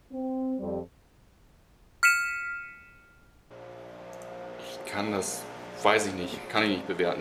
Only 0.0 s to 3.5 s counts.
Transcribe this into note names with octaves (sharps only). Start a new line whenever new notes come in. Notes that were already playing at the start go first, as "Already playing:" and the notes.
C4
F2 G3 C4
F6 B6 C#7 D#7 E7